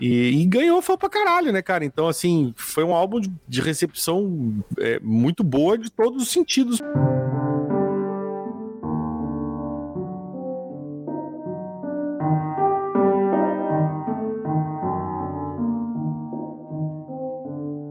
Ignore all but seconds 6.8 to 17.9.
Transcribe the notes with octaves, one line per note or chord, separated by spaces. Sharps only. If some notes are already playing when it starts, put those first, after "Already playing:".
Already playing: D4
C3
D3
G3
A4
A3
D#2
D3
D4
F#3
C4
D3
D#4
F#3
D4
D#3
G4
G3
D#4
D#3
A3
D#3
F#2
D3
A#3
D#3
D#4
D#3
C4
D3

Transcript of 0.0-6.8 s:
E, e ganhou foi pra caralho, né, cara? Então, assim, foi um álbum de, de recepção é, muito boa de todos os sentidos